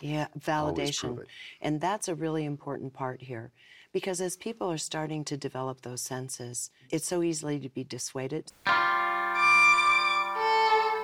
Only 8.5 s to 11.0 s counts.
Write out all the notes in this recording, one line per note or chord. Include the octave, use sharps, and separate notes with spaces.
G3 F4
D6
A4